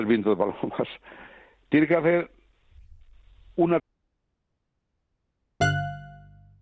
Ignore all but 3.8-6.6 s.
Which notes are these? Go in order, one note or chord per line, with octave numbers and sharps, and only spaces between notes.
G1 F5 F#6